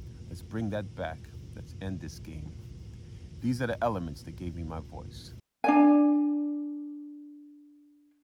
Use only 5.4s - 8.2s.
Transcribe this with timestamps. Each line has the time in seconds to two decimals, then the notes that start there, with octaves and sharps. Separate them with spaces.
5.64 D4 D5 G#5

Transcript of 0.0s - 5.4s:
Let's bring that back. Let's end this game. These are the elements that gave me my voice.